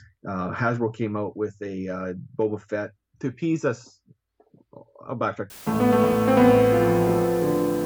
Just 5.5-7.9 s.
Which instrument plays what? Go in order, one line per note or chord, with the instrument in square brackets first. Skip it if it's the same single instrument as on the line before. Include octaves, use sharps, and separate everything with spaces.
[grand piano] A1 [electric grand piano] A3
[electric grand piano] B3
A3
[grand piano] A1
[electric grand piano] C4
[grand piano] A1 [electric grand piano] B3
[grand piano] F3
A3
D3